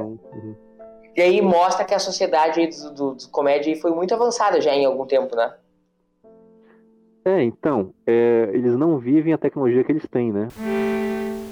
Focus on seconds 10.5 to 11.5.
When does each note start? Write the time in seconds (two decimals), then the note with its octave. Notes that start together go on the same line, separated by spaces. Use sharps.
10.61 A3 G4